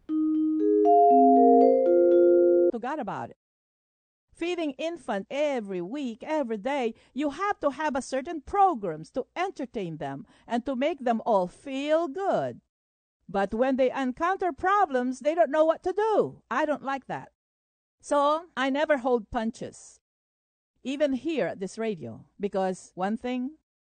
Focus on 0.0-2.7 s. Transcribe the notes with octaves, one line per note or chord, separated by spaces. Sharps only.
D#4
D#4
G#4
F5
C4
A#4
C5
F4
F4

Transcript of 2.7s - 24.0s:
to God about it feeding infant every week, every day, you have to have a certain programs to entertain them and to make them all feel good. But when they encounter problems, they don't know what to do. I don't like that. So I never hold punches, even here at this radio, because one thing,